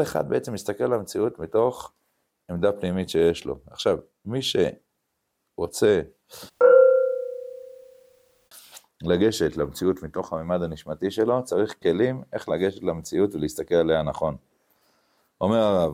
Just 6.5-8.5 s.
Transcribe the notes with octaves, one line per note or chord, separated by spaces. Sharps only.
B4 C5